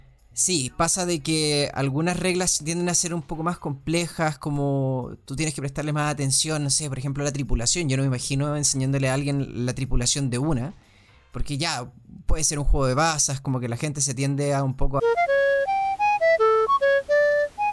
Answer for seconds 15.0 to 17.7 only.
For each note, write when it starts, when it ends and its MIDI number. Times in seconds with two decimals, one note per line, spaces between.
15.01 15.15 70
15.16 15.25 77
15.28 15.66 73
15.67 15.94 79
15.99 16.16 80
16.20 16.35 76
16.39 16.65 69
16.68 16.76 85
16.81 16.98 73
17.09 17.44 74
17.58 17.69 80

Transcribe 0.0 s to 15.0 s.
sí, pasa de que algunas reglas tienden a ser un poco más complejas, como tú tienes que prestarle más atención, no sé, por ejemplo, la tripulación. Yo no me imagino enseñándole a alguien la tripulación de una porque ya puede ser un juego de bazas, como que la gente se tiende a un poco